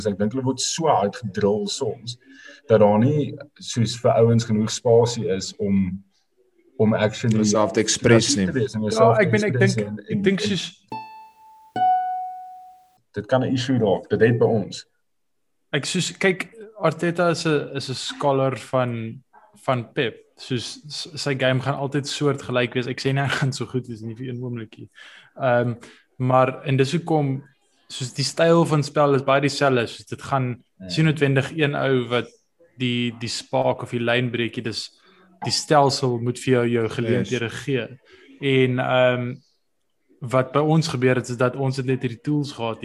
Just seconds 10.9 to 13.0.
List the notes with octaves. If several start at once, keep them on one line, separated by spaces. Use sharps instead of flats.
A5
F#5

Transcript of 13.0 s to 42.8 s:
dit kan 'n issue raak. Dit het by ons. Ek soos kyk Arteta is 'n is 'n scholar van van Pep soos sy game gaan altyd soort gelyk wees. Ek sê nie hy gaan so goed wees nie vir een oombliekie. Ehm um, maar en dis hoekom soos die styl van spel is baie dieselfde. Soos dit gaan ja. sien noodwendig een ou wat die die spark of die lyn breekie dis die stelsel moet vir jou jou geleenthede yes. gee. En ehm um, wat by ons gebeur het is dat ons het net hierdie tools gehad.